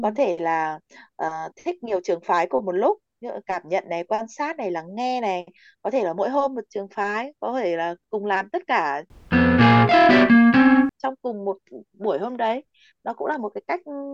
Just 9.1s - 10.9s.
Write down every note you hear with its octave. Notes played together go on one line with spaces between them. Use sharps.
F2 B3
A#2 A#3 G#4
E4 E5 F5
B3 F#4 G4 C#5 D5 E5
A#3
C4 C#4